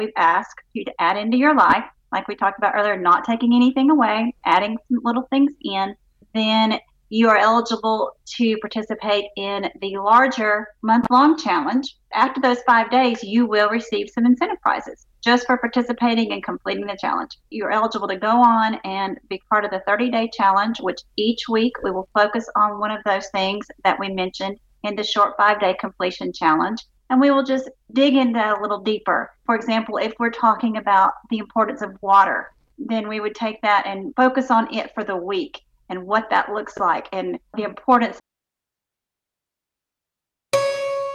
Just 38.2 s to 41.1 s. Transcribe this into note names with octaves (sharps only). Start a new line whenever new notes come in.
C#5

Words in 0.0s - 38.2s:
we've asked you to add into your life, like we talked about earlier, not taking anything away, adding some little things in, then you are eligible to participate in the larger month long challenge. After those five days, you will receive some incentive prizes just for participating and completing the challenge. You're eligible to go on and be part of the 30 day challenge, which each week we will focus on one of those things that we mentioned in the short five day completion challenge. And we will just dig into that a little deeper. For example, if we're talking about the importance of water, then we would take that and focus on it for the week and what that looks like and the importance